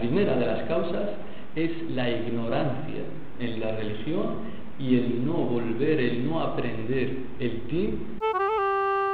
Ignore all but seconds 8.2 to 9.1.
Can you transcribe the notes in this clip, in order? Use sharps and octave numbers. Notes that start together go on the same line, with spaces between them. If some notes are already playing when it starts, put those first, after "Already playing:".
A4
F#4
G4
A4
G4